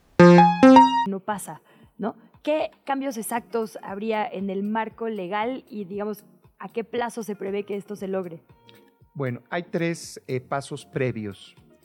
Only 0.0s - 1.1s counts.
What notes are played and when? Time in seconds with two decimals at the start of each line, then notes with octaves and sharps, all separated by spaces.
0.19 F3
0.38 G#5
0.63 C4
0.76 A#5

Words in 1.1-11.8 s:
no pasa, ¿no? ¿Qué cambios exactos habría en el marco legal y, digamos, a qué plazo se prevé que esto se logre? Bueno, hay tres eh, pasos previos